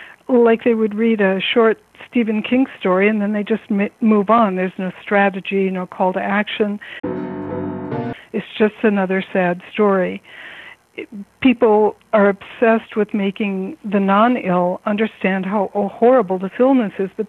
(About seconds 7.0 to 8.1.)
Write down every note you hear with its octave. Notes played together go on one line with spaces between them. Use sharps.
G1 G2 F#3 B3
G1 G2 F#3 B3
B2 A#3 D4